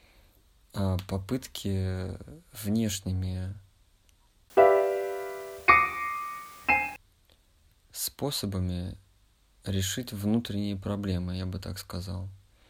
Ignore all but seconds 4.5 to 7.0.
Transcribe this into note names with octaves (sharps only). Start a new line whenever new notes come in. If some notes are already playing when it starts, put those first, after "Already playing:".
G4 B4 D5 E5 F5
D6 D#6 A#6 C7 C#7 D#7
G#5 C7 D#7 E7